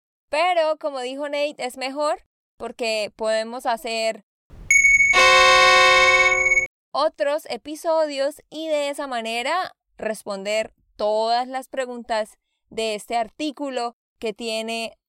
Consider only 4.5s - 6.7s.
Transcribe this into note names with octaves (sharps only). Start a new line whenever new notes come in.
C#7
F#4 C5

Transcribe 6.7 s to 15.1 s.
otros episodios y de esa manera responder todas las preguntas de este artículo que tiene